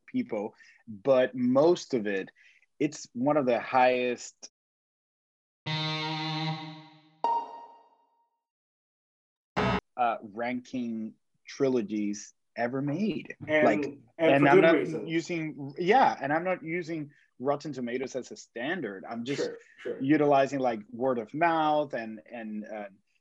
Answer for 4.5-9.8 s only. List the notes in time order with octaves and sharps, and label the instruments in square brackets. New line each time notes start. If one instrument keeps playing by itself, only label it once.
[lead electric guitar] D#3
[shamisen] A#5
[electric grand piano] C2 F#2 B2 [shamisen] F3 G#3 E4